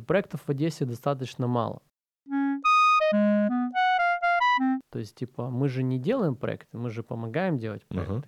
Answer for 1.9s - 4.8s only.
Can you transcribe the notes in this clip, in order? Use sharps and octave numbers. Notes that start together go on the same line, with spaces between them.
C#4
D#6
D#5
G#3
B3
F#5
F5
F5
B5
C4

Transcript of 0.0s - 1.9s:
Проектов в Одессе достаточно мало.